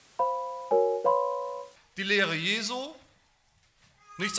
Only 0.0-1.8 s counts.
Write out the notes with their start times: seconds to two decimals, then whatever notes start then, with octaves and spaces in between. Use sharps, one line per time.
0.19 C5 F5 B5
0.71 F#4 A#4 C#5 G#5
1.04 B4 C#5 F5 B5 C6